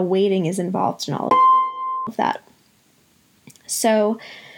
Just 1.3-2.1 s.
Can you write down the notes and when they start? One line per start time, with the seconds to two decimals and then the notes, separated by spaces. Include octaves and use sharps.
1.31 C6